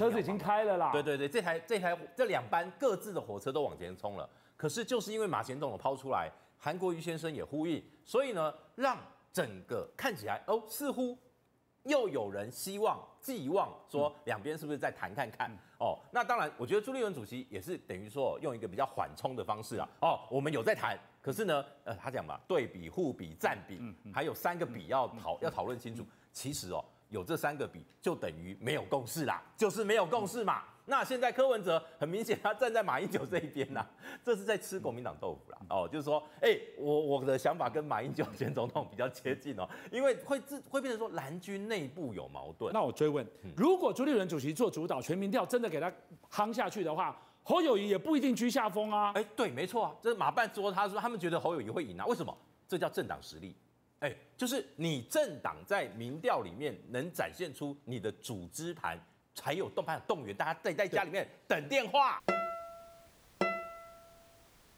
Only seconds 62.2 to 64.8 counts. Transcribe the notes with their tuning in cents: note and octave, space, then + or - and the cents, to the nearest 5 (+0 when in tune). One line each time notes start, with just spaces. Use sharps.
E5 +35
E5 +30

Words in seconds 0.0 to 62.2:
车子已经开了啦。对对对，这台这台这两班各自的火车都往前冲了，可是就是因为马前总统抛出来，韩国瑜先生也呼应，所以呢，让整个看起来哦，似乎又有人希望寄望说两边是不是在谈看看、嗯、哦？那当然，我觉得朱立伦主席也是等于说用一个比较缓冲的方式啊，哦，我们有在谈。可是呢，呃，他讲嘛，对比、互比、占比，还有三个比要讨要讨论清楚。其实哦，有这三个比，就等于没有共识啦，就是没有共识嘛。那现在柯文哲很明显，他站在马英九这一边呐，这是在吃国民党豆腐啦。哦，就是说，哎，我我的想法跟马英九前总统比较接近哦，因为会自会变成说蓝军内部有矛盾。那我追问，如果朱立伦主席做主导，全民调真的给他夯下去的话？侯友谊也不一定居下风啊！哎，对，没错啊，这是马办说，他说他们觉得侯友谊会赢啊，为什么？这叫政党实力，哎，就是你政党在民调里面能展现出你的组织盘，才有动盘动员，大家在在家里面等电话。